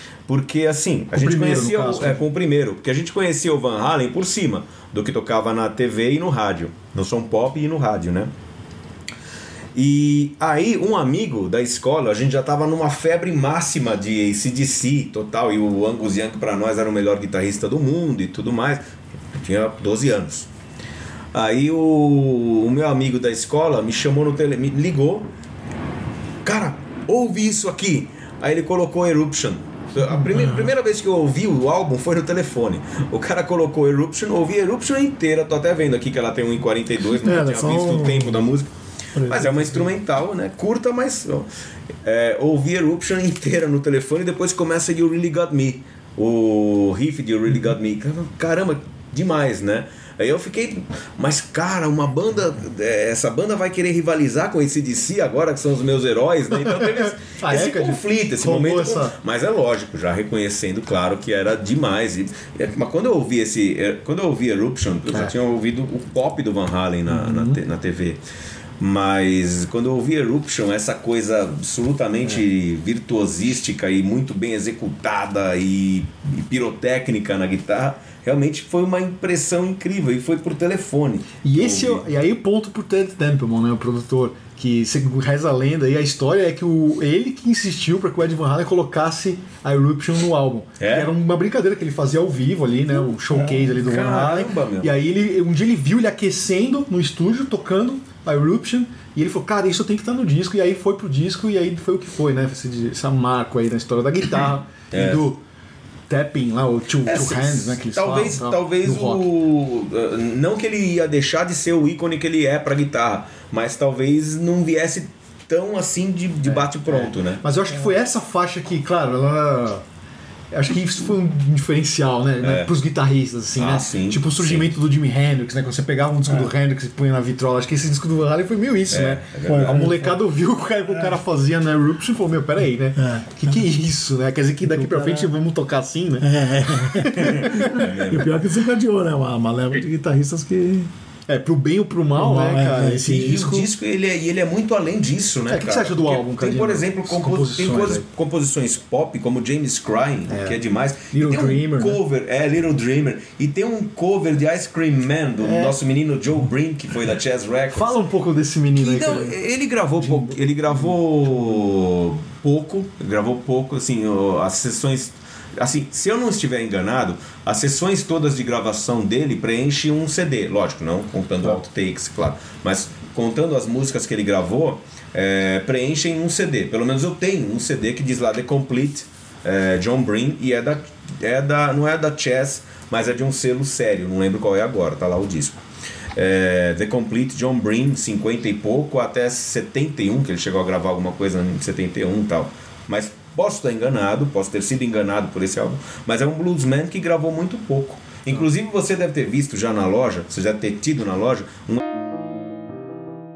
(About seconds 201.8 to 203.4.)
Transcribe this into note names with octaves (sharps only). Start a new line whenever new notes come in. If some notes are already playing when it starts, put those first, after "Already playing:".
Already playing: D#4 F4
A2
E3
A2
E3
C3
E3
E3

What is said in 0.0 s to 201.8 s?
Porque assim, a o gente primeiro, conhecia no o, caso, é, né? com o primeiro, porque a gente conhecia o Van Halen por cima do que tocava na TV e no rádio, no som pop e no rádio, né? E aí, um amigo da escola, a gente já tava numa febre máxima de ACDC total, e o Angus Young pra nós era o melhor guitarrista do mundo e tudo mais. Tinha 12 anos. Aí o, o meu amigo da escola me chamou no tele, me ligou. Cara, ouve isso aqui. Aí ele colocou Eruption. A primeira, primeira vez que eu ouvi o álbum foi no telefone. O cara colocou Eruption, ouvi Eruption inteira. Tô até vendo aqui que ela tem 1,42, não É, tinha só visto um- o tempo da música. Mas é uma instrumental, né? Curta, mas. É, ouvi Eruption inteira no telefone e depois começa You Really Got Me. O riff de You Really Got Me. Caramba, demais, né? Aí eu fiquei, mas cara, uma banda, é, essa banda vai querer rivalizar com esse DC agora, que são os meus heróis, né? Então teve esse, Ah, é, esse Cadinho? conflito, esse momento. essa- Mas é lógico, já reconhecendo, claro, que era demais. E, é, mas quando eu ouvi esse. é, Quando eu ouvi Eruption, eu já É. tinha ouvido o pop do Van Halen na, na, te- na TV. Mas quando eu ouvi Eruption, essa coisa absolutamente virtuosística e muito bem executada e, e pirotécnica na guitarra, realmente foi uma impressão incrível e foi por telefone. E esse é e aí o ponto pro Ted Templeman, né, o produtor, que reza a lenda e a história é que o, ele que insistiu para que o Ed Van Halen colocasse a Eruption no álbum. É? Era uma brincadeira que ele fazia ao vivo ali, né, o showcase ali do Van Halen. Caramba, meu. E aí ele um dia ele viu ele aquecendo no estúdio tocando a Eruption e ele falou, cara, isso tem que estar no disco. E aí foi pro disco e aí foi o que foi, né? Esse, esse marco aí na história da guitarra É. e do tapping lá, o two, É, two hands, né? Que eles talvez falam, tal, talvez no rock. o uh, não que ele ia deixar de ser o ícone que ele é pra guitarra, mas talvez não viesse tão assim de, É, de bate pronto, né? Mas eu acho que foi essa faixa que, claro, ela. Acho que isso foi um diferencial, né? né, Pros guitarristas, assim, Ah, né? sim, tipo o surgimento do Jimi Hendrix, né? Quando você pegava um disco do Hendrix e punha na vitrola. Acho que esse disco do Van Halen foi meio isso, né? é a molecada ouviu o que o cara, o cara fazia na Eruption e falou: Meu, peraí, né? É. Que que é isso, né? Quer dizer que daqui pra frente vamos tocar assim, né? E o pior é que desencadeou, né? Uma, uma leva de guitarristas que. É, pro bem ou pro mal, Pro mal, né, é, cara? é, Esse E disco. o disco ele é, ele é muito além disso, né? É, o que cara? você acha do Porque álbum, Tem, Cadinho? por exemplo, compo- tem composições, coisas- é. composições pop, como James Crying, que é demais. E Little tem um Dreamer, né? cover, é, Little Dreamer. E tem um cover de Ice Cream Man, do nosso menino Joe Brin, que foi da Chess Records. Fala um pouco desse menino aí, Então, cara. ele gravou pouco, ele gravou pouco, gravou pouco, assim, as sessões, assim, se eu não estiver enganado, as sessões todas de gravação dele preenchem um CD, lógico, não contando outtakes, claro, mas contando as músicas que ele gravou, é, preenchem um CD, pelo menos eu tenho um CD que diz lá The Complete é, John Brin e é da, é da, não é da Chess, mas é de um selo sério, não lembro qual é agora, tá lá o disco. É, The Complete John Brin, 50 e pouco, até 71, que ele chegou a gravar alguma coisa em 71 e tal. Mas posso estar enganado, posso ter sido enganado por esse álbum, mas é um bluesman que gravou muito pouco. Inclusive você deve ter visto já na loja, você já ter tido na loja, um